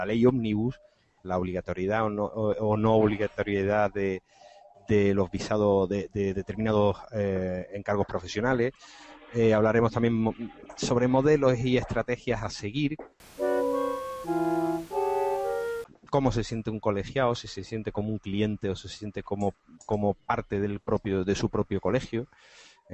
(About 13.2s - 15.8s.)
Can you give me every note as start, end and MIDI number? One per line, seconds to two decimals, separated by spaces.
13.39 13.95 61
13.39 13.59 66
13.39 13.95 71
13.39 13.59 74
13.71 14.25 72
13.71 14.25 85
14.26 14.80 52
14.26 14.80 64
14.26 14.77 65
14.26 14.77 80
14.92 15.61 67
14.92 15.35 68
14.92 15.61 73
14.92 15.35 78
14.92 15.35 81
15.43 15.80 70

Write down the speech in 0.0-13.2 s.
ley Omnibus, la obligatoriedad o no, obligatoriedad de, los visados de, determinados eh, encargos profesionales. Eh, hablaremos también sobre modelos y estrategias a seguir,